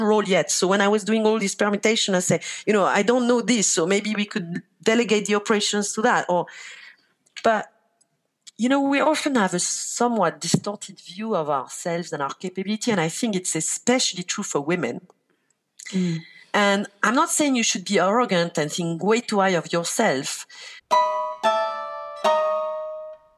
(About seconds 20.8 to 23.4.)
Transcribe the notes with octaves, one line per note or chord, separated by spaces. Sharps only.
D#5 B5 C#6
D5 E5 A5
D#5 A#5 C#6 D#6